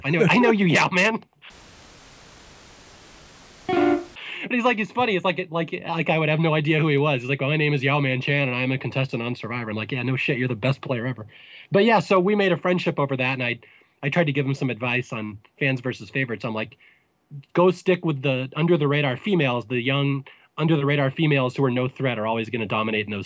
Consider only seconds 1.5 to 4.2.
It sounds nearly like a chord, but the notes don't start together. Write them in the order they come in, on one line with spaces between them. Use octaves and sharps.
F#4 F4 D4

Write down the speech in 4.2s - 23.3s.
And he's like, it's funny. It's like, like, like I would have no idea who he was. He's like, well, my name is Yau-Man Chan, and I'm a contestant on Survivor. I'm like, yeah, no shit, you're the best player ever. But yeah, so we made a friendship over that, and I, I tried to give him some advice on fans versus favorites. I'm like, go stick with the under the radar females, the young under the radar females who are no threat are always going to dominate in those